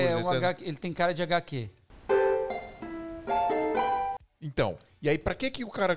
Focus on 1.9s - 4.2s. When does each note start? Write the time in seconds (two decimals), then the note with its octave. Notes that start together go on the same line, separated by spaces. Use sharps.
2.09 G4 A4 B4 C5
2.50 F5
2.82 E4
3.27 A#4 C#5 F5 A5
3.49 D#4 A4 F5
3.75 B4 G5 B5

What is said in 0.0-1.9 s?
ele, é um. HQ ele tem cara de HQ.